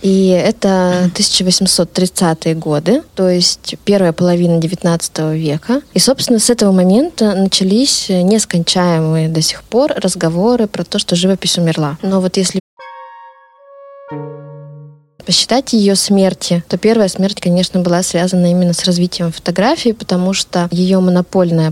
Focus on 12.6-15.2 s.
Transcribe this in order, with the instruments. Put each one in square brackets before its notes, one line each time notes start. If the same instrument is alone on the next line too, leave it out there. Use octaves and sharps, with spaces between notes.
[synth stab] C5 C#6 G#6 [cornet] A#5
[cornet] C#5
[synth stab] D3 A#4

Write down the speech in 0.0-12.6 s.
И это 1830-е годы, то есть первая половина 19 века. И, собственно, с этого момента начались нескончаемые до сих пор разговоры про то, что живопись умерла. Но вот если